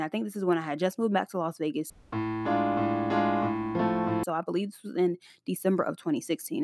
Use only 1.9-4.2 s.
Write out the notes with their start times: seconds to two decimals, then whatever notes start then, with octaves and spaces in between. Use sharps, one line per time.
2.12 A2
2.45 G#3 D4 F4
2.77 A2
3.10 G#3 D4 F4
3.42 A2
3.75 F3 A3
4.07 A2